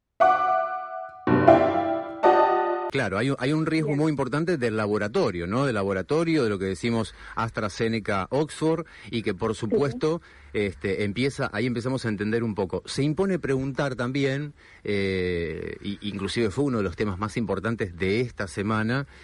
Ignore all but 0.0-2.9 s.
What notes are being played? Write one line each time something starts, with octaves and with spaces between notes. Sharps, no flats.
E5 F#5 D6
F1 G2 B2
E4 D5 E5 F5 G5
F4 G4 D5 D#5 F#5 A5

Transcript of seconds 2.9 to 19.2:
Claro, hay, hay un riesgo muy importante del laboratorio, ¿no? Del laboratorio, de lo que decimos AstraZeneca, Oxford, y que por supuesto este, empieza, ahí empezamos a entender un poco. Se impone preguntar también, eh, inclusive fue uno de los temas más importantes de esta semana,